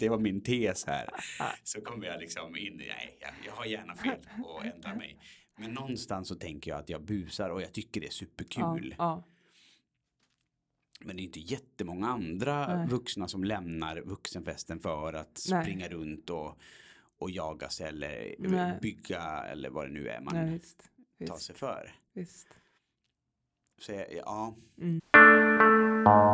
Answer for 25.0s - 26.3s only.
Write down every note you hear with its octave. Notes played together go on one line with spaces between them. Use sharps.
A3 D4
A3
G#2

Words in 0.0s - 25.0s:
det var min tes här. Så kommer jag liksom in, nej jag, jag har gärna fel och ändrar mig. Men någonstans så tänker jag att jag busar och jag tycker det är Ja, superkul. ja. Men det är inte jättemånga andra Nej. vuxna som lämnar vuxenfesten för att Nej. springa runt och, och jaga sig eller Nej. bygga eller vad det nu är man Nej, visst. tar Visst. sig för. visst. Så jag, ja, Mm.